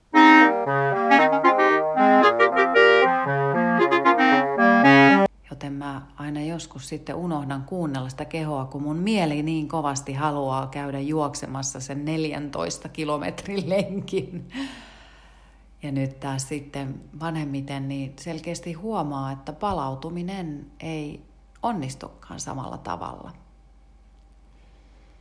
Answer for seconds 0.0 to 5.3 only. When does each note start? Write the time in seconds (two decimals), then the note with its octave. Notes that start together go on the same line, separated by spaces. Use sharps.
0.14 C#3 C4 D#4
0.40 G3 A#3
0.66 C#3
0.92 G3 A#3
1.11 C#4
1.18 D#3 C4 D#4
1.31 C#4
1.44 G#3 C4 C#4 F4
1.58 D#4 G4
1.70 D#3
1.96 G#3 C4
2.22 A#2 F4 G#4
2.39 G4 A#4
2.49 F3 C4
2.57 G4 A#4
2.75 A#2 G4 A#4
3.01 F3 C4
3.26 C#3
3.53 F3 A#3
3.78 C#3 F4 G#4
3.91 F4 G#4
4.05 F3 A#3 C#4 F4
4.18 C4 D#4
4.31 C#3
4.57 G3 A#3
4.83 C#3 C#4
5.10 G3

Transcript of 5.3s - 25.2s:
Joten mä aina joskus sitten unohdan kuunnella sitä kehoa, kun mun mieli niin kovasti haluaa käydä juoksemassa sen 14 kilometrin lenkin. Ja nyt taas sitten vanhemmiten niin selkeästi huomaa, että palautuminen ei onnistukaan samalla tavalla.